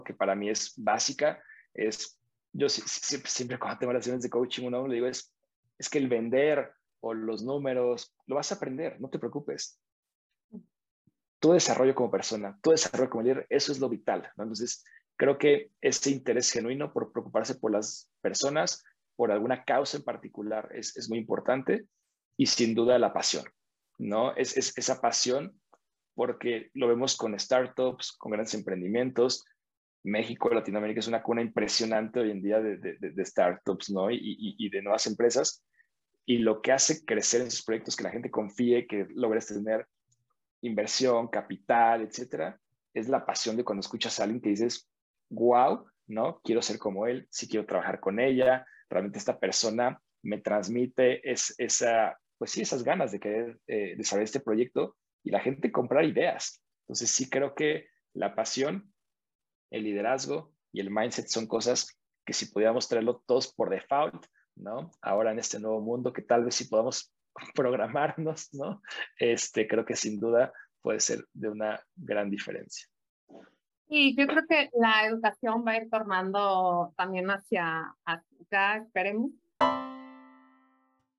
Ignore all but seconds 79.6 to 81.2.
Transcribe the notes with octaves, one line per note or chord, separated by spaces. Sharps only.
C4 D5 E5 A5 B5 C6